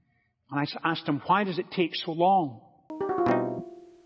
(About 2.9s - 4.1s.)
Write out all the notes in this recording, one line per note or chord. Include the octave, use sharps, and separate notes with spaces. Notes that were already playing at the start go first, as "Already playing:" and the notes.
Already playing: D#4
G4
F#4
F4
B2 G3 C4 D#4 E4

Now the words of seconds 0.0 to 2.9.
And I asked him, why does it take so long?